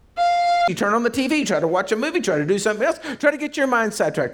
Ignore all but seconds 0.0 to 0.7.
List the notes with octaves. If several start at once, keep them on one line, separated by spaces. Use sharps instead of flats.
F5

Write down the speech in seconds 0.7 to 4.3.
You turn on the TV, try to watch a movie, try to do something else, try to get your mind sidetracked.